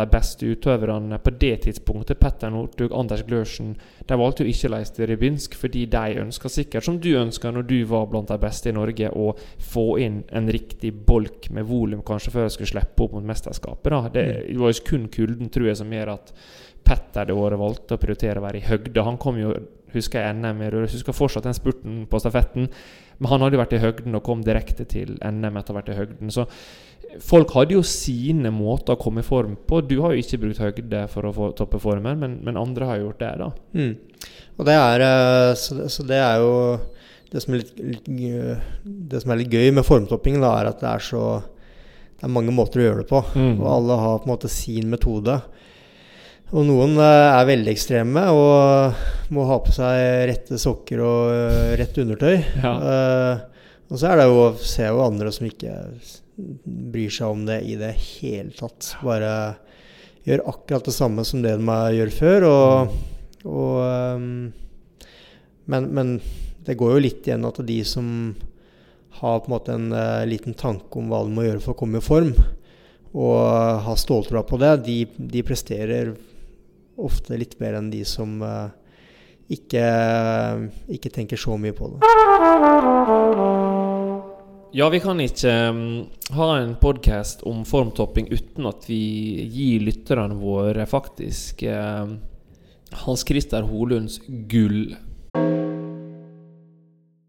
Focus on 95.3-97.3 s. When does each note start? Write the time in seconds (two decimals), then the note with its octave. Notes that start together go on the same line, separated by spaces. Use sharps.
95.35 E3 B3 D#4 G#4 B4 E5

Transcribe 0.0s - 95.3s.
de beste utøverne på det tidspunktet, Petter Northug, Anders Glørsen, de valgte jo ikke å reise til Rybinsk fordi de ønska sikkert, som du ønska når du var blant de beste i Norge, å få inn en riktig bolk med volum kanskje før jeg skulle slippe opp mot mesterskapet. da Det, det var jo kun kulden, tror jeg, som gjør at Petter det året valgte å prioritere å være i høgde. Han kom jo, husker jeg NM i Røros, husker fortsatt den spurten på stafetten. Men han hadde jo vært i høgden og kom direkte til NM etter å ha vært i høgden. Så folk hadde jo sine måter å komme i form på. Du har jo ikke brukt høgde for å få toppe formen, men, men andre har gjort det, da. Mm. Og det er eh, så, så det er jo det som litt, litt Det som er litt gøy med formtopping, da, er at det er så Det er mange måter å gjøre det på. Mm. Og alle har på en måte sin metode. Og noen eh, er veldig ekstreme og må ha på seg rette sokker og eh, rett undertøy. Ja. Uh, og så er det jo, ser jeg jo andre som ikke bryr seg om det i det hele tatt. Bare gjør akkurat det samme som det de gjør før. Og, og um, men, men det går jo litt igjen at de som har på en måte en uh, liten tanke om hva de må gjøre for å komme i form, og har ståltroa på det, de, de presterer ofte litt mer enn de som uh, ikke, ikke tenker så mye på det. Ja, vi kan ikke um, ha en podkast om formtopping uten at vi gir lytterne våre faktisk Hans Christer Holunds gull